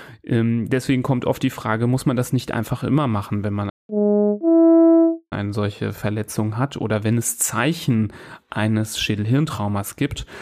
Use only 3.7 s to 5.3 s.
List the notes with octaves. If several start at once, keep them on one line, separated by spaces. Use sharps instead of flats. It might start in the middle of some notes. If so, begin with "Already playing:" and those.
G#3
E4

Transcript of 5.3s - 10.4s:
eine solche Verletzung hat oder wenn es Zeichen eines Schädelhirntraumas gibt?